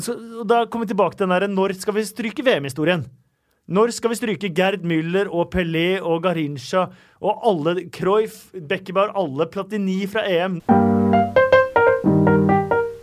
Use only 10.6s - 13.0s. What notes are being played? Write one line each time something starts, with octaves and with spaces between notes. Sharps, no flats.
G2 G3 A#3 G5
F5
C5
C5
A#4
C5
G2 D#3 G3
A#4
G4
A#4